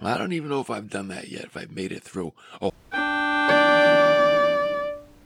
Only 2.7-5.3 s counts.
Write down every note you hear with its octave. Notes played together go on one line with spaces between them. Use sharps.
D4 G5
D5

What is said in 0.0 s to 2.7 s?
I don't even know if I've done that yet, if I've made it through a